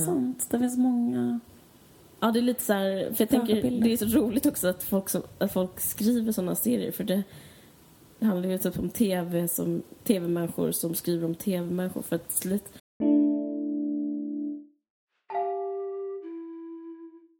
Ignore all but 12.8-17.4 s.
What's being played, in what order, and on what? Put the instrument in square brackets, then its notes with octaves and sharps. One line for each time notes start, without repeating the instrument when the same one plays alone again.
[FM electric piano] A3 D4 E4
[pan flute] G4 [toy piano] F5 G#5 A5
[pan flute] E4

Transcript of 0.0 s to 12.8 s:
sant. Det finns många... Ja, det är lite så här, för jag tänker, det är så roligt också att folk, som, att folk skriver såna serier för det, det handlar ju typ om tv som tv-människor som skriver om tv-människor för att slut,